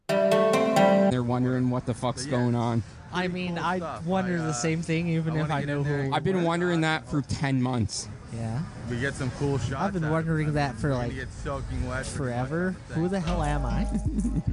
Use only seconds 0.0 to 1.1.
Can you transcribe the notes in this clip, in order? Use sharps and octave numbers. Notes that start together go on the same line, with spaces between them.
G3 E5
A3 E5
C4 E5
G3 G5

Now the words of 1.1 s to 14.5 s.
they're wondering what the fuck's yeah. going on. I mean, I wonder uh, the same thing, even I if I know who. I've been wondering that for 10 months. Yeah, We get some cool shots. I've been wondering that for like get soaking wet forever. much, Who the hell am I?